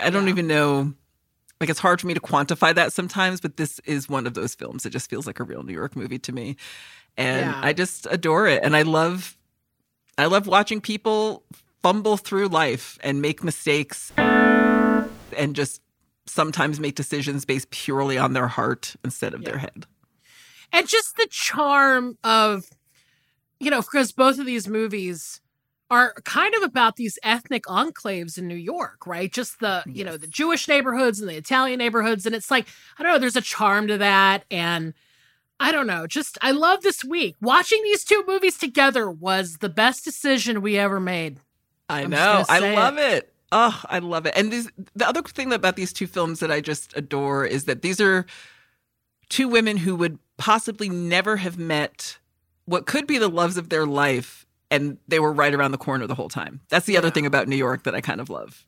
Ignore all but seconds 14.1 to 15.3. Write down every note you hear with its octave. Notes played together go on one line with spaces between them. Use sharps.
A3 B3 D4